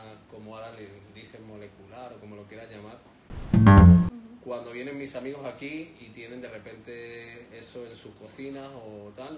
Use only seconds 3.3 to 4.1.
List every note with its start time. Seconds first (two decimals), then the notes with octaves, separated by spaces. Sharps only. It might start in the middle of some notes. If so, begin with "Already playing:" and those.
3.54 A2
3.66 G2
3.77 F2